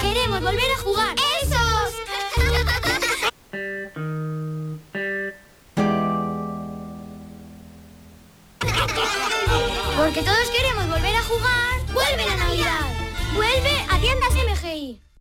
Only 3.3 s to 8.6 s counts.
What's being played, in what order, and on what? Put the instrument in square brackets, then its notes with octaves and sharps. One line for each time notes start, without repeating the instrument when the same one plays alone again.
[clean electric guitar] G3
D#3
G3
[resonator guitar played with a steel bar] E2 G4 D5 [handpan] E3 G#3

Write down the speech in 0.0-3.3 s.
Queremos volver a jugar. ¡Esos!